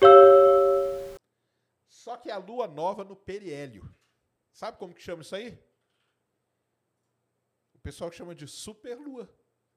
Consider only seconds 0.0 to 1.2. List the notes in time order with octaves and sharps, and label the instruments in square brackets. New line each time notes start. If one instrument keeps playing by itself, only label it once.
[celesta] G4 C#5 F5 E6